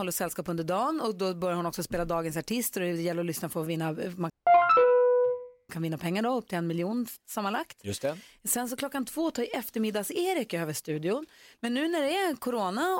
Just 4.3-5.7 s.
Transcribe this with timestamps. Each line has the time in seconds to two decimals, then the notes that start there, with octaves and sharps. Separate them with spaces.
4.47 F5
4.54 C6
4.62 F6
4.69 E6
4.77 B4